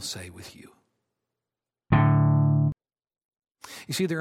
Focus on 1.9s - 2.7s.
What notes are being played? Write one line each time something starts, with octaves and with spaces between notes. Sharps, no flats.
A2 D3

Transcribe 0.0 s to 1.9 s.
say with you?